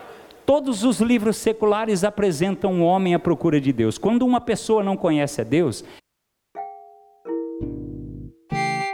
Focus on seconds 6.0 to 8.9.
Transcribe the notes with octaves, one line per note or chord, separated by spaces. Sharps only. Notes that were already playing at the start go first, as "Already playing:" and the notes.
G#4 F5 G5
E4 G#4 A#4
G#1 B2 D4
C#3 E3 A3 G4 C7